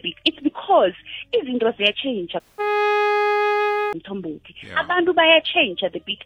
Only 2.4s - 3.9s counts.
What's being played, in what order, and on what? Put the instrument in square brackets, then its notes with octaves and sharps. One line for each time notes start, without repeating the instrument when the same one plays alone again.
[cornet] G#4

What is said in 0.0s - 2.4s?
beat? It's because izinto ziyatshentsha